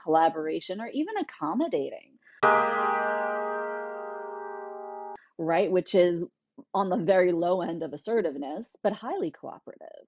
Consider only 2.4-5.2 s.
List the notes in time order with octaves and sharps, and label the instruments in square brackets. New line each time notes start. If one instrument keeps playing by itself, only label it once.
[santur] G#3 A#3 G4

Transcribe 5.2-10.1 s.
right? Which is on the very low end of assertiveness, but highly cooperative.